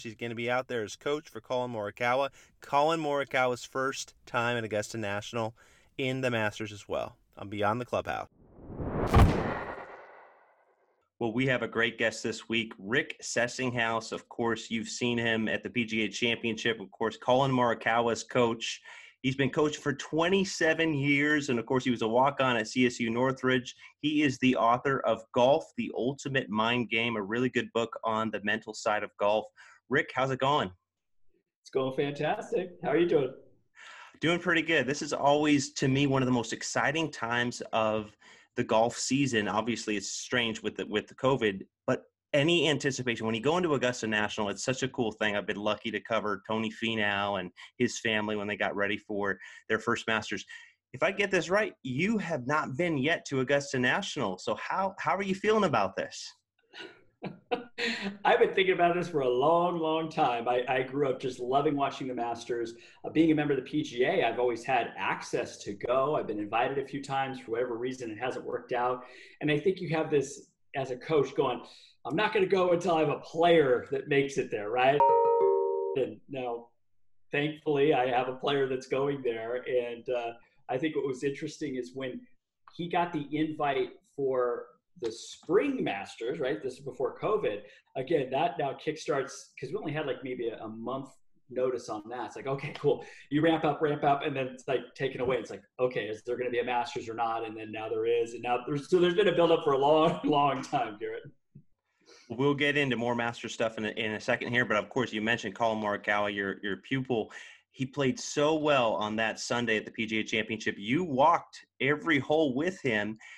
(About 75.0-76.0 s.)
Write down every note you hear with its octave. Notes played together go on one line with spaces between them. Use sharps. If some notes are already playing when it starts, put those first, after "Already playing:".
Already playing: G#4 C#5 A#5
A#4
A#4
G4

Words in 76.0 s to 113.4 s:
And now, thankfully, I have a player that's going there. And uh, I think what was interesting is when he got the invite for the spring masters, right? This is before COVID. Again, that now kickstarts because we only had like maybe a, a month notice on that. It's like, okay, cool. You ramp up, ramp up, and then it's like taken away. It's like, okay, is there going to be a Masters or not? And then now there is, and now there's so there's been a buildup for a long, long time, Garrett. We'll get into more master stuff in a, in a second here, but of course, you mentioned Collin Morikawa, your your pupil. He played so well on that Sunday at the PGA Championship. You walked every hole with him,